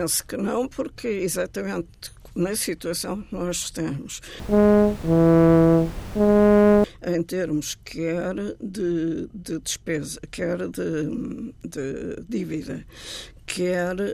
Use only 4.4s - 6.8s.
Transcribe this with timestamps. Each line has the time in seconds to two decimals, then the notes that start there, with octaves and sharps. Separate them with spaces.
4.50 G#3
5.06 E3
6.17 G#3